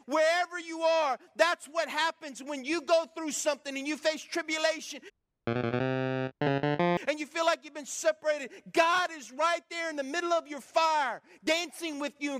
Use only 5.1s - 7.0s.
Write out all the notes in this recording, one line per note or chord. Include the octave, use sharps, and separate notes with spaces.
A#2
B2
A#2
B2
C3
D3
C#3
D3
F3